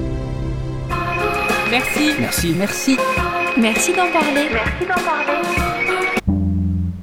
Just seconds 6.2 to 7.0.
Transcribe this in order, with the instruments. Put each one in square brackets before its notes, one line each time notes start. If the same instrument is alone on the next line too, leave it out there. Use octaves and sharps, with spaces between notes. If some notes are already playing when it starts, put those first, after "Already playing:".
[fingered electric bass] F2 G3 D4